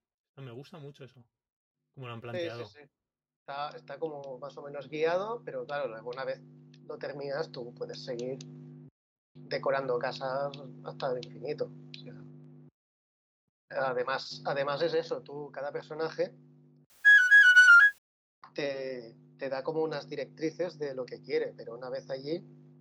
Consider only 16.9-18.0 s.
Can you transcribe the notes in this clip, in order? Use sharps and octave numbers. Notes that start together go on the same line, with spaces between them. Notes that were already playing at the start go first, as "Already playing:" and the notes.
G#6
F#6
G#6
F#6
F#6
F6
G#6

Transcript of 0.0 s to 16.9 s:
no me gusta mucho eso como lo han Sí, planteado sí, sí. Está, como más o menos guiado, pero claro, luego una vez lo terminas, tú puedes seguir decorando casas hasta el infinito. Además, además es eso, tú, cada personaje